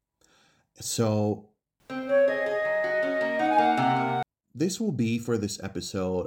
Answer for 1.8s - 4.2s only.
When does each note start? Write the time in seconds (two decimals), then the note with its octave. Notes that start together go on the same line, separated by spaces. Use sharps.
1.90 C4
2.08 C4 C#5
2.28 G#4 D#5
2.46 G#4
2.65 F#3
2.84 F#4
3.03 C#4
3.21 A#3
3.39 D#4 F#5
3.50 G#5
3.58 A#3 F#5
3.77 C3
3.96 A#3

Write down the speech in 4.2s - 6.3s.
this will be for this episode.